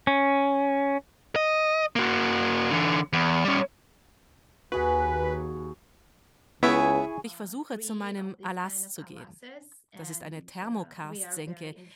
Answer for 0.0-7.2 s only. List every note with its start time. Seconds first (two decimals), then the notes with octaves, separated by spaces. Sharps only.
0.07 C#4
1.36 D#5
1.96 A#3 F#4
2.71 D3 E3
3.13 E2
3.45 G3 C#4
4.72 D#2 F#4 G#4 B4 F#5
6.63 C#2 B3 E4 G#4 E5 G#5 C#6